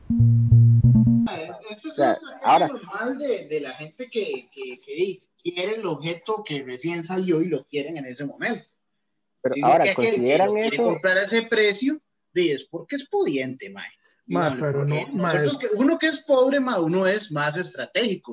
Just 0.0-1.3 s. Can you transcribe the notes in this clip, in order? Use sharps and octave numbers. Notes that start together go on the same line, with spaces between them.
A#3
A#2
A#2
B2 A#3
A3
A#3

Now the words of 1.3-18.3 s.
Ah, es- Eso es O sea, ahora- normal de, de la gente que, que, que di- quiere el objeto que recién salió y lo quieren en ese momento. Pero ahora, que que ¿consideran quiere eso? comprar a ese precio, es porque es pudiente, mae. Ma, pero porque no, ma, nosotros que- uno que es pobre, ma, uno es más estratégico.